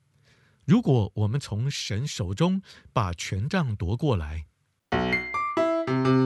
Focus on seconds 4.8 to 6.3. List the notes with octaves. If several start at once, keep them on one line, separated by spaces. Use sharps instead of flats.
B1
C7
D6
E4
C3
C3